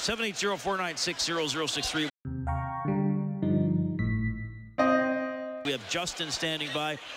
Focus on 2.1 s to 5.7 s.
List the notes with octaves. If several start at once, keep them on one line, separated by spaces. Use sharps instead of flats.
D#2 C3
F5 G5 A#5 C#6
D3 G3
G2 D3 F3 G3 D#4
G#1 A2 B6
C4 D#5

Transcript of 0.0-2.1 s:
780-496-0063.